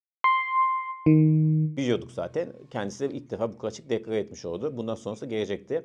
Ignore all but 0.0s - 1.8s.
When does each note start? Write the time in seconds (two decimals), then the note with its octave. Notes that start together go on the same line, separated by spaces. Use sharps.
0.24 C6
1.06 D#3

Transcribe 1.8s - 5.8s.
biliyorduk zaten. Kendisi de ilk defa bu açık deklar etmiş oldu. Bundan sonrası gelecekti.